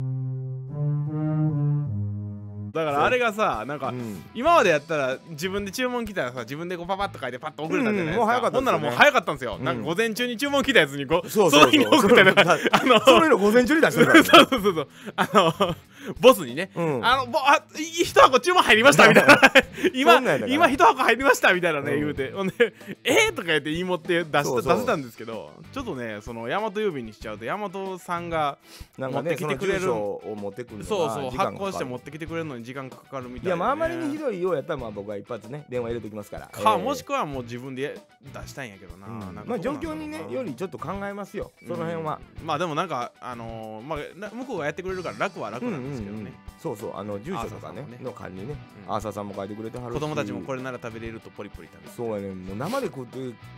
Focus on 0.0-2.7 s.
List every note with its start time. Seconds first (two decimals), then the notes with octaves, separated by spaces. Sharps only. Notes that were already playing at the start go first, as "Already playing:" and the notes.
Already playing: C3
0.71 D3
1.11 D#3
1.53 D3
1.94 G#2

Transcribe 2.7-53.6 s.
だからあれがさなんか、うん。うん今までやったら自分で注文来たらさ自分でこうパパッと書いてパッと送れたじゃないですか、うん。もう早かったね。ほんならもう早かったんですよ、うんなん。か午前中に注文来たやつにこそうそうそう。の日に送ったりとかあのそういうの午前中に出してるからそうそうそうそう。あのボスにねうん。あのぼあい一箱注文入りましたみたいな。今今一箱入りましたみたいなね、うん。言うて。ほんでえー、とか言って言い持って出し出せたんですけどちょっとねその大和郵便にしちゃうと大和さんが持ってきてくれる住所を持ってくるのがそうそう発行して持ってきてくれるのに時間かかるみたいで、ね、いやまああまりにひどいようやったらまあ僕は一発ね電話入れときますから。か、えーもしくはもう自分で出したいんやけどな,、うん。なまあ状況にねよりちょっと考えますよ。その辺は、うん。まあでもなんかあのーまあな向こうがやってくれるから楽は楽なんですけどね、そうそうあの住所とかねね。の管理ね、うん。アーサーさんも書いてくれてはるし。子供たちもこれなら食べれるとポリポリ食べそうやねもう生で食って